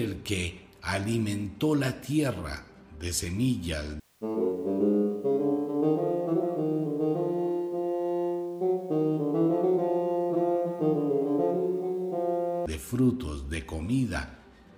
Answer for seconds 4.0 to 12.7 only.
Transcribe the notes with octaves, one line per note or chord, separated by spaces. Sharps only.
A2
F#2
G2
G#2
C#3
D3
D3
D#3
F3
E3
F#3
F3
D#3
D3
D#3
F3
F3
F#3
D#3
D3
E3
F3
F#3
F3
E3
F3
F3
D#3
D3
C#3
D3
F3
F#3
F#3
F3